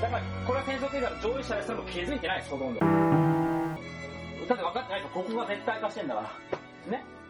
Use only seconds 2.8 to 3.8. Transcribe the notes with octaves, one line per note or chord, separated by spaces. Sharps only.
G2 E3
D#3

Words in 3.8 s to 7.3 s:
だって分かってないと、ここが絶対化してんだから。ね？